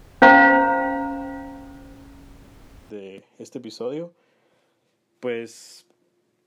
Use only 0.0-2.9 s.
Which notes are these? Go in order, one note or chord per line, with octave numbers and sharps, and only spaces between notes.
C#4 C5 F5 A#5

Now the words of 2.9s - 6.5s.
de este episodio, pues